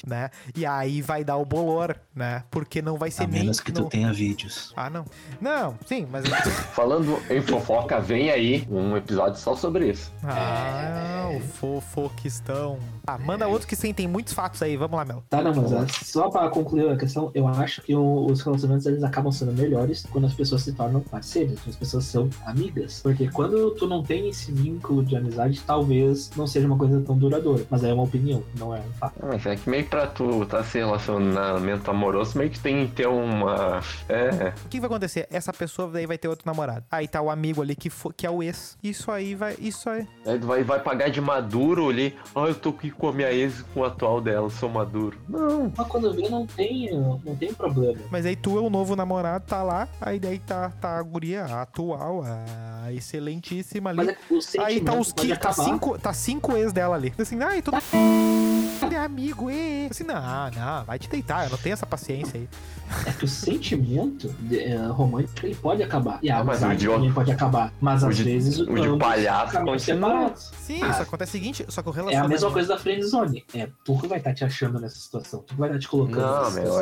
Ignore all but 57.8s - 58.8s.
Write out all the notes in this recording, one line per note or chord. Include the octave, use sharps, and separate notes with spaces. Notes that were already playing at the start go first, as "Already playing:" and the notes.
A3 E4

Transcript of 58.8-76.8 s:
mundo é amigo, e Assim, não, não, vai te deitar, eu não tenho essa paciência aí. É que o sentimento de- é, romântico ele pode acabar. E a Ah, mas o amizade de- também pode acabar. Mas o às de- vezes o de palhaço continua. separados. Sim, Ah. só acontece o seguinte, só que o É relacionamento... a mesma coisa da friendzone. É tu que vai estar te achando nessa situação. Tu que vai estar te colocando Não, meu, situação.